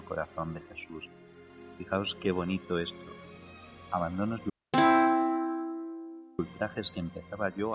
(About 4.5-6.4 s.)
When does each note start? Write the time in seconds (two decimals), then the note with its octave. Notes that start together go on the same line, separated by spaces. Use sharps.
4.74 C4 E4